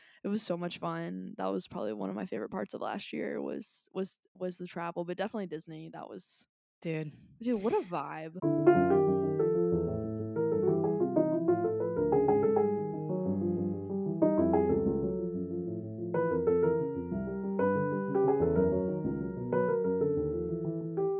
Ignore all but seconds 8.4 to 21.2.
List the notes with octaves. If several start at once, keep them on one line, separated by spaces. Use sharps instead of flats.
D3 E4
D3
F4
F#2
D#3 G4
F#2
D#3
F3 A4
F3
E2
A2
A2
A2
E3 A#4
G2 A4
F#4
E3 G4
G3 G#4
C3 F4
E3 D#4
F3 E4
A2 F4
A2 A4
F3 B4
D2 A#4
C#3 G#4
G#2 G#4
G#2 A4
G3 G#4
D#3
D#3
F#3
G2
F3
G2
G3
G3
E3
G3 D#4
F2 E4
G3 G#4
C#2 A4
C#2
F#3
F3
F#2
F3
A2
A2
F3
E3 B4
F2 A#4
F2 A4
E3 A#4
C#3
F2
C2
G3
G3
G2 B4
D3
G3
C#3
G4
C#3 G#4
E2 A4
F#2 A#4
F#3
D#3
C#2
F#3
B2
F#3 B4
F#3 A#4
F#2 A#4
D3 A4
D#2
F3
E3
E3
E3
G4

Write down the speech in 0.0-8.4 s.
it was so much fun. That was probably one of my favorite parts of last year was was was the travel, but definitely Disney. That was Dude. dude, what a vibe.